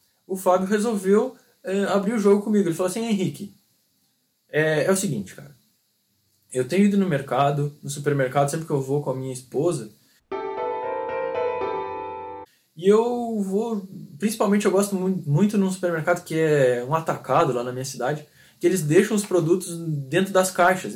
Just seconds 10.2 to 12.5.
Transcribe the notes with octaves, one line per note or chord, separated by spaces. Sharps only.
G4 A4
A4 B4
A#4 C5
A#4 C5
A4 B4
G4 A4